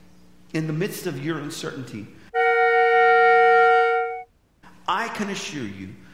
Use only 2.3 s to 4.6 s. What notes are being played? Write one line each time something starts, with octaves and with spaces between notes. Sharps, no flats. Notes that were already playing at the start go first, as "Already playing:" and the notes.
A#4 F#5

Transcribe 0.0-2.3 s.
In the midst of your uncertainty,